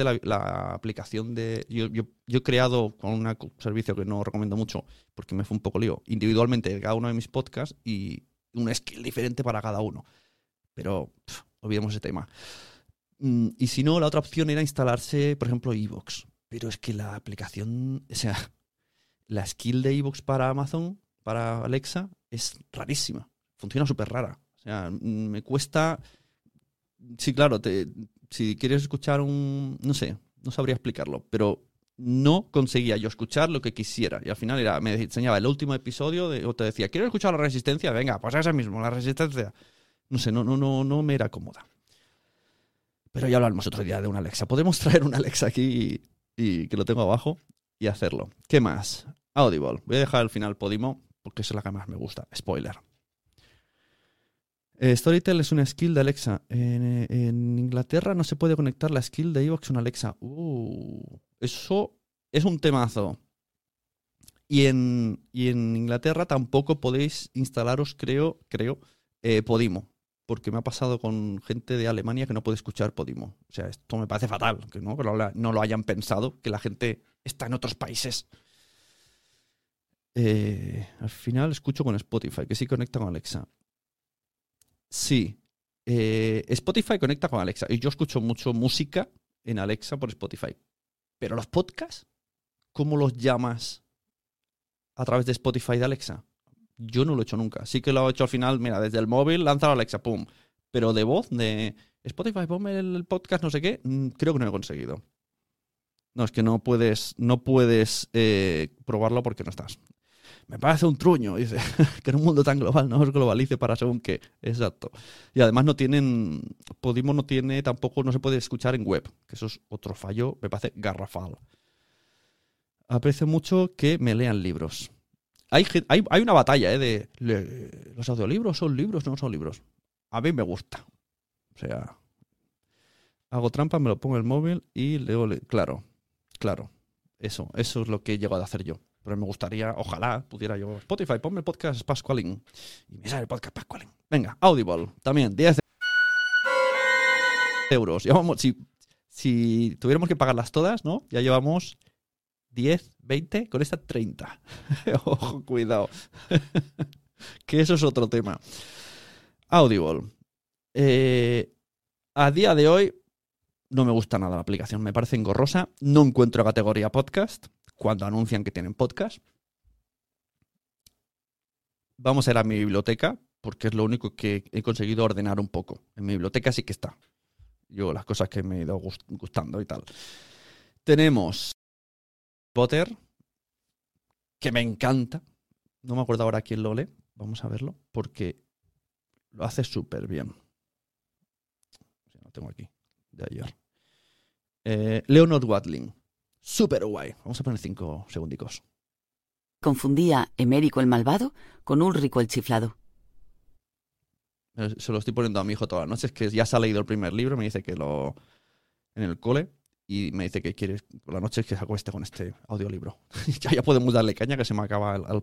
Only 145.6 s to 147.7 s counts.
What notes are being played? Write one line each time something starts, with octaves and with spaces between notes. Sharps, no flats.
F#6
C5 C#5 B5 F6
B4 C5 C6 A#6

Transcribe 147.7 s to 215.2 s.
euros. vamos, si, Si tuviéramos que pagarlas todas, ¿no? Ya llevamos 10, 20, con esta 30. Ojo, cuidado. que eso es otro tema. Audible. Eh, a día de hoy no me gusta nada la aplicación, me parece engorrosa. No encuentro categoría podcast cuando anuncian que tienen podcast. Vamos a ir a mi biblioteca, porque es lo único que he conseguido ordenar un poco. En mi biblioteca sí que está. Yo las cosas que me he ido gustando y tal. Tenemos Potter, que me encanta. No me acuerdo ahora quién lo lee. Vamos a verlo, porque lo hace súper bien. Lo tengo aquí, de ayer. Eh, Leonard Watling. Súper guay. Vamos a poner cinco segundicos. Confundía Emérico el malvado con Ulrico el chiflado. Eh, se lo estoy poniendo a mi hijo todas las noches, que ya se ha leído el primer libro, me dice que lo... en el cole, y me dice que quiere la noche que se acueste con este audiolibro. ya, ya podemos darle caña que se me acaba el,